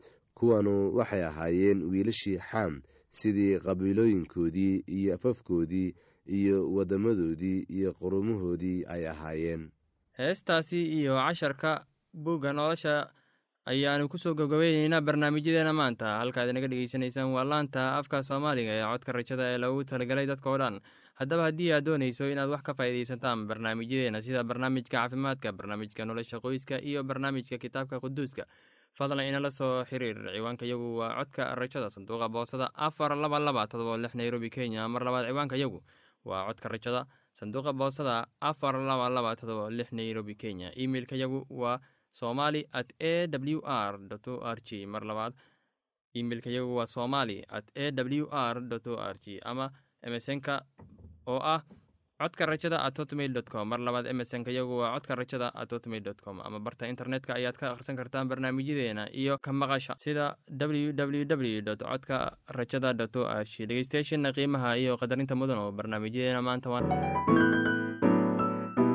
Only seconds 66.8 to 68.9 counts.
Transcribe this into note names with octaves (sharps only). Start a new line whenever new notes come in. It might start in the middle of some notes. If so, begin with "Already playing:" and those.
Already playing: E2 D3 F#3 B3
F#5
G5
B5
A2 E3 B3 C#6
G6
F#6
G6
F#6
A2 F#3 B3 D4
E6
B2 G3 B3 E4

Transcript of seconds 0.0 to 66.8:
kuwanu waxay ahaayeen wiilashii xam sidii qabiilooyinkoodii iyo afafkoodii iyo waddamadoodii iyo qurumahoodii ay ahaayeen. Heestaasi iyo casharka buugga nolosha ayaanu ku soo gabgabayneynaa barnaamijyadeena maanta. Halkaad inaga dhegeysanaysaan waa laanta afka soomaaliga ee codka rajada ee loogu talagalay dadka dhan. Haddaba haddii aad doonayso inaad wax ka faa'iidaysataan barnaamijyadeena sida barnaamijka caafimaadka barnaamijka nolosha qoyska iyo barnaamijka kitaabka quduuska fadlan inala soo xiriir. Ciwaanka yagu waa codka rajada sanduuqa boosada afar laba laba todoba lix nairobi kenya. Mar labaad ciwaanka yagu waa codka rajada sanduuqa boosada afar laba laba todoba lix nairobi kenya. Emeilka yagu waa somali at a w r o r g. Mar labaad imeilka yagu waa somali at a w r o r g. Ama emesonka oo ah codka rajada at hotmail com. Mar labaad emesonka yagu waa codka rajada at hotmail com. Ama barta internetka ayaad ka akhrisan kartaan barnaamijyadeena iyo ka maqasha sida w w w dot codka rajada dot o g dhegeystayaasheena qiimaha iyo qadarinta mudan oo barnaamijyadeena maanta waa